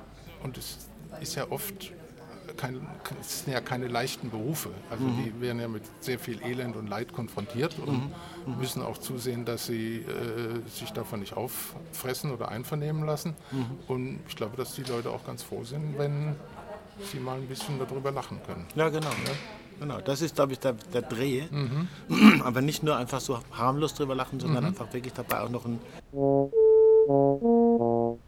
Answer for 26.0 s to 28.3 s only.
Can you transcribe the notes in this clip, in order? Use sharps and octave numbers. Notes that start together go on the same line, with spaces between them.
C#3
A4
C#3
A#3
A#2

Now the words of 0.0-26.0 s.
und es ist ja oft kein, es sind ja keine leichten Berufe. Also die werden ja mit sehr viel Elend und Leid konfrontiert und müssen auch zusehen, dass sie äh, sich davon nicht auffressen oder einvernehmen lassen. Und ich glaube, dass die Leute auch ganz froh sind, wenn sie mal ein bisschen darüber lachen können. Ja, genau. Genau, das ist, glaube ich, der, der Dreh. Aber nicht nur einfach so harmlos drüber lachen, sondern einfach wirklich dabei auch noch ein,